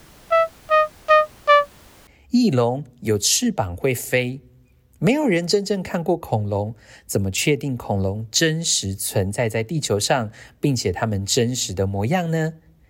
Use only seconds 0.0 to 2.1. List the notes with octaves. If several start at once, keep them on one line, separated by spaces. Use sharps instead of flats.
E5
D#5
D#5
D5